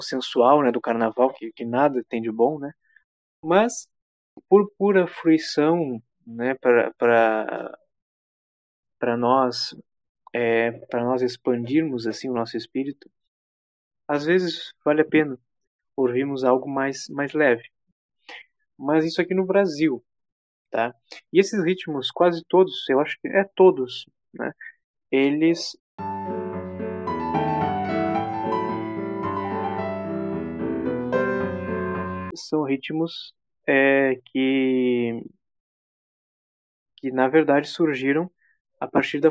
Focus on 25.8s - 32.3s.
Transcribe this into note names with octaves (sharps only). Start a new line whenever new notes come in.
G2 A5
F#3 A3
F#2
F#3 A3
E2 B5
A5
D#3 A3 G5
A5
G2 F#5
F#5
E3 A3 E5
A2 G5
A5
F#3 A3
B5
A2
G3
G2 C6
B5
G5
F#3 A3 A5
G5
G2 E5
E3 G3
E2
C3 E3 A3
B2 B4
G3 C5
F#2
F#3 A3
F#2